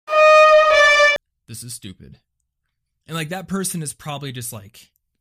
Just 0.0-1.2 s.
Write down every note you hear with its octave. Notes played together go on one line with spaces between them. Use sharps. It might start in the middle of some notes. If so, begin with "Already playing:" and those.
D#5
D5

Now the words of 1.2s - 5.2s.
this is stupid. And like that person is probably just like